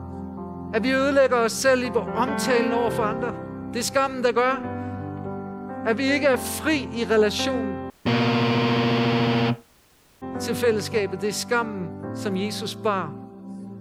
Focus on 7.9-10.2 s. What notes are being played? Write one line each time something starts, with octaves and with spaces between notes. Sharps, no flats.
B2 A#3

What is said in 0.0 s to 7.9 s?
at vi ødelægger os selv i omtalen over for andre. Det er skammen, der gør, at vi ikke er fri i relation